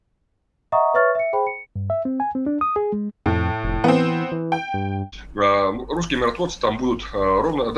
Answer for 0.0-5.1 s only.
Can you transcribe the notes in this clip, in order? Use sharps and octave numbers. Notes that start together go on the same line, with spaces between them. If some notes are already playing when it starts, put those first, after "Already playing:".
D#5 E5 F#5 A#5 C#6 D#6
B4 C#5 E5 C#6 F6 A6
E5 C#7
G#4 C5 G5 B5
C#7
G2
E5
C4
G#5
C4
D4
D#6
G#4
G#3
F2 A2
F1
E3 B3 C4
E3
G5
G2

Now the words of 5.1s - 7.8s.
Э, русские миротворцы там будут э, ровно...